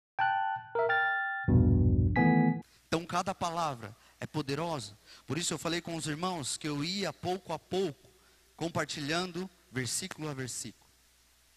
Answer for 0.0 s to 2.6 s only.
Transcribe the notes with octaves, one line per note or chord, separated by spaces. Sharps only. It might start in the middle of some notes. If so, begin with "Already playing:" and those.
G5 A5 F#6
A#4 E5
G5 F6 A6
A#1 E2 G2 B2
D#3 E3 A3 B3 G#5 B6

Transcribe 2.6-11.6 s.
Então, cada palavra é poderosa. Por isso, eu falei com os irmãos que eu ia pouco a pouco, compartilhando versículo a versículo.